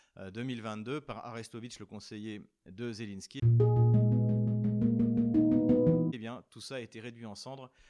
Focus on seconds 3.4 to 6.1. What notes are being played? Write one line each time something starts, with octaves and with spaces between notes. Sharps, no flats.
A#2
G#4
A#2
G#3
B3
G#3
G#3
G#3
A#3
A#3
A#3
D#4
B3
B3
E3